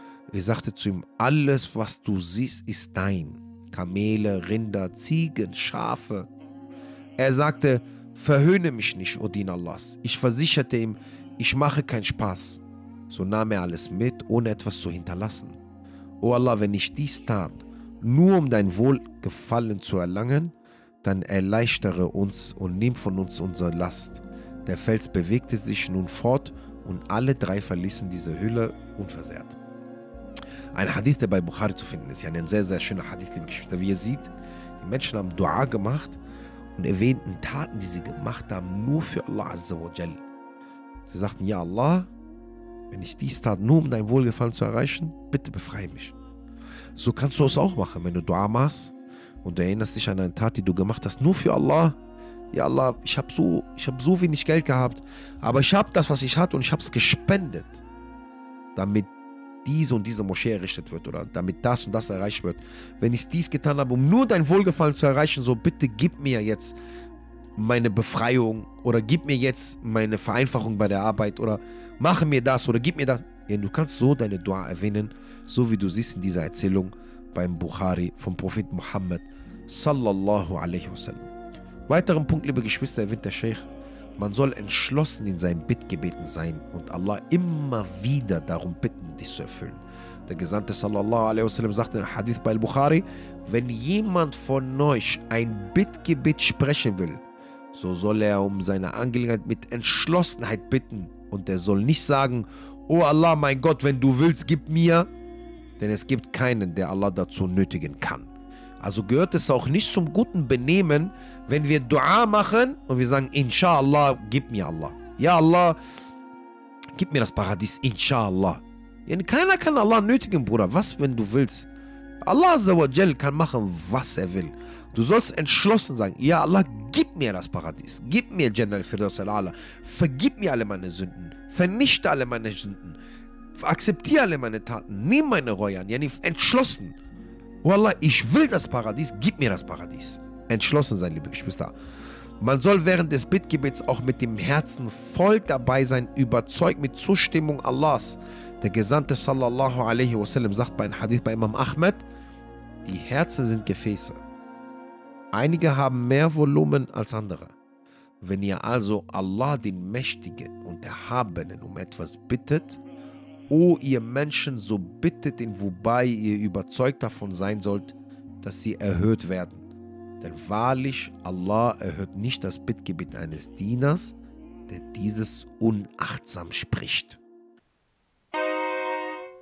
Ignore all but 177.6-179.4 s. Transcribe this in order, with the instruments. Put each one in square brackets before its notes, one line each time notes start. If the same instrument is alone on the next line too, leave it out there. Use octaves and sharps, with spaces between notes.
[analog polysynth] D#4 [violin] F#4 C5